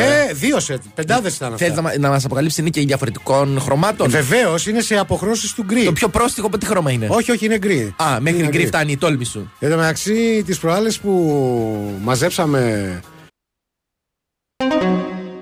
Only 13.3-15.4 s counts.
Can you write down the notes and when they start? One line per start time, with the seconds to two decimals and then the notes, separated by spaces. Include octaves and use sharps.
14.60 C4
14.71 D#4
14.81 F#3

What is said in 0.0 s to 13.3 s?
Ναι, ε. δύο σετ. Πεντάδες ήταν αυτά. Θέλει να, να μας αποκαλύψει είναι και διαφορετικών χρωμάτων; Ε, Βεβαίως, είναι σε αποχρώσεις του γκρι. Το πιο πρόστιχο τι χρώμα είναι; Όχι, όχι, είναι γκρι. Α, μέχρι γκρι φτάνει η τόλμη σου. Εν τω μεταξύ, τις προάλλες που μαζέψαμε